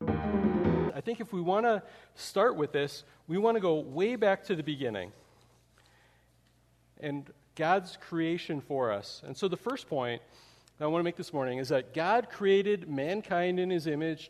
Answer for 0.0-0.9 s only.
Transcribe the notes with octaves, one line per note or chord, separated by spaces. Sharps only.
E3
D#2 D#3
G#3
G3
F#3
F3
E2 E3